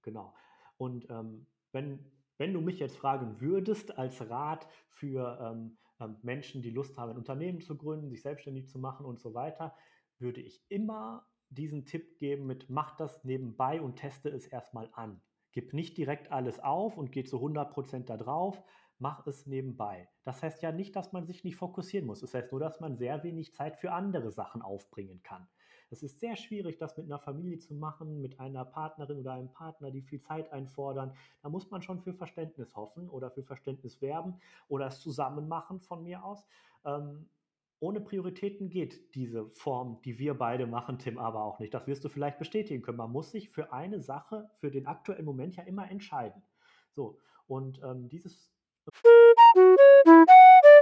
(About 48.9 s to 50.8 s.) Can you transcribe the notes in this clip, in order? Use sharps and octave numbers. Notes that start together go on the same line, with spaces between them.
A#4
A#5
F#4
C#5
E4
F#5
D5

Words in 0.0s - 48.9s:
Genau. Und ähm, wenn wenn du mich jetzt fragen würdest als Rat für ähm, ähm, Menschen, die Lust haben, ein Unternehmen zu gründen, sich selbstständig zu machen und so weiter, würde ich immer diesen Tipp geben mit, mach das nebenbei und teste es erstmal an. Gib nicht direkt alles auf und geh zu 100% da drauf, mach es nebenbei. Das heißt ja nicht, dass man sich nicht fokussieren muss. Das heißt nur, dass man sehr wenig Zeit für andere Sachen aufbringen kann. Es ist sehr schwierig, das mit einer Familie zu machen, mit einer Partnerin oder einem Partner, die viel Zeit einfordern. Da muss man schon für Verständnis hoffen oder für Verständnis werben oder es zusammen machen von mir aus. Ähm, ohne Prioritäten geht diese Form, die wir beide machen, Tim, aber auch nicht. Das wirst du vielleicht bestätigen können. Man muss sich für eine Sache, für den aktuellen Moment ja immer entscheiden. So, und ähm, dieses